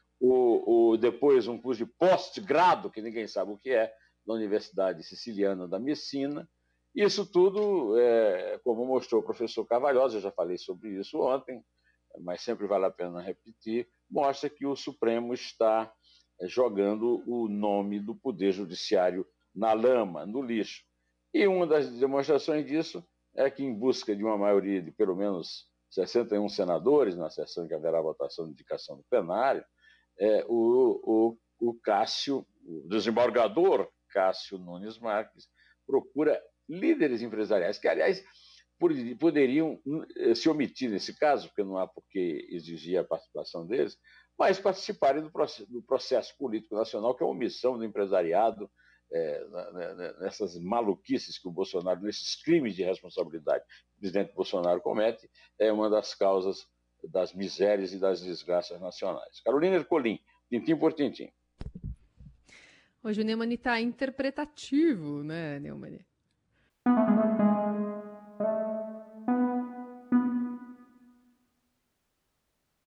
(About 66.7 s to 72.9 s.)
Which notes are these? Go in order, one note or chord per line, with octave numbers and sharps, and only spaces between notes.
B3
A3
G#3
A3
G#3
G#3
A3
B3
B3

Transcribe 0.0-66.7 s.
O, o, depois, um curso de pós-grado, que ninguém sabe o que é, da Universidade Siciliana da Messina. Isso tudo, é, como mostrou o professor Carvalhosa, eu já falei sobre isso ontem, mas sempre vale a pena repetir, mostra que o Supremo está é, jogando o nome do Poder Judiciário na lama, no lixo. E uma das demonstrações disso é que, em busca de uma maioria de pelo menos 61 senadores, na sessão que haverá votação de indicação do plenário, é, o, o, o Cássio, o desembargador Cássio Nunes Marques, procura líderes empresariais, que, aliás, poderiam eh, se omitir nesse caso, porque não há por que exigir a participação deles, mas participarem do processo, do processo político nacional, que é a omissão do empresariado, é, nessas maluquices que o Bolsonaro, nesses crimes de responsabilidade que o presidente Bolsonaro comete, é uma das causas das misérias e das desgraças nacionais. Carolina Ercolim, tintim por tintim. Hoje o Neumann está interpretativo, né, Neumann?